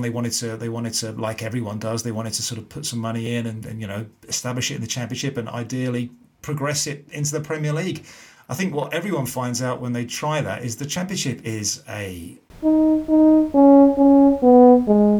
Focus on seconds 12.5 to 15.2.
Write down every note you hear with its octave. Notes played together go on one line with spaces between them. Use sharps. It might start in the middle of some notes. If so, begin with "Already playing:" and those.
D#4
D#4
C#4
C#4
B3
G#3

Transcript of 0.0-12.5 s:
They wanted to they wanted to like everyone does. They wanted to sort of put some money in and, and you know establish it in the championship and ideally progress it into the Premier League. I think what everyone finds out when they try that is the championship is a